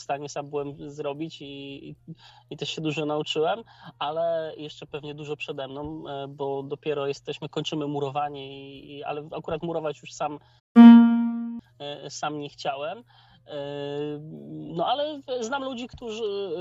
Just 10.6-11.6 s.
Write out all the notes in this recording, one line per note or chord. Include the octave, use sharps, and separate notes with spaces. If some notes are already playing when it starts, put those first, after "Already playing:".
A#3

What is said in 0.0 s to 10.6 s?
stanie sam byłem zrobić i, i, i też się dużo nauczyłem, ale jeszcze jeszcze pewnie dużo przede mną, e, bo dopiero jesteśmy, kończymy murowanie, i, ale akurat murować już sam,